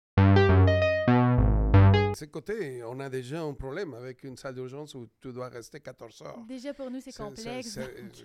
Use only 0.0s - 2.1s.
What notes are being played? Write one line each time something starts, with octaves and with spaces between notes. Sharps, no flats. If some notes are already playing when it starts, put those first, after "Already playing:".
G2
G4
F#2
D#5
D#5
B2
G#1
G2
G#4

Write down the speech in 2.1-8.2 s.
ce côté, on a déjà un problème avec une salle d'urgence où tu dois rester 14 heures. Déjà, pour nous, c'est ça- complexe. ça- donc,